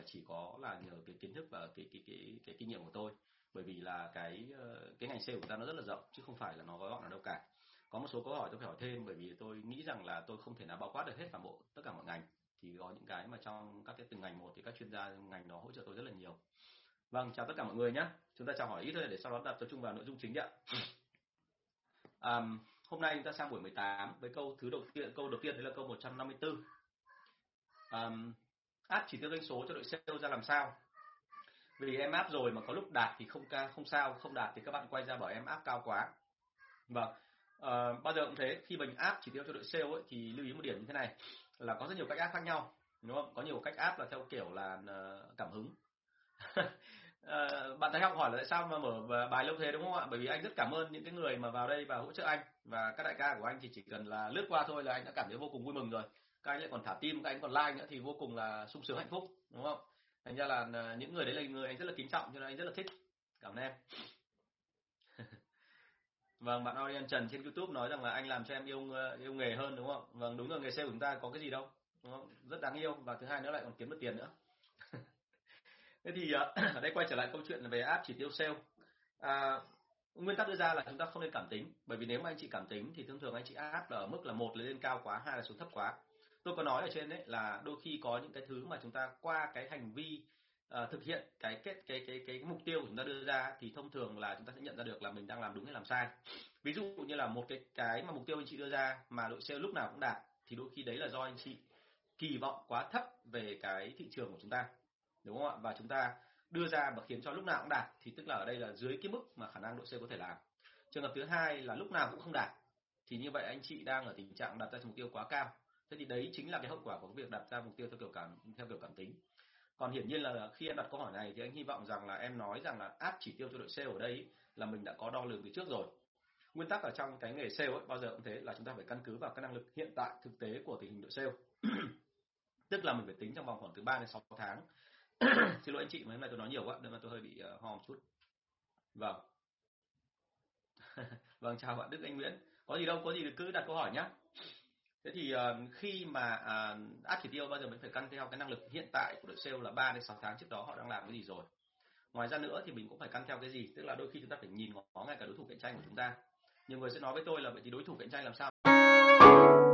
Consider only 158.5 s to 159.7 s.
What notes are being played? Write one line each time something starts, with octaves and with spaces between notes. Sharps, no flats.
C#4 D#4 C#5
D3 B3 C#4 E4 G#4 D6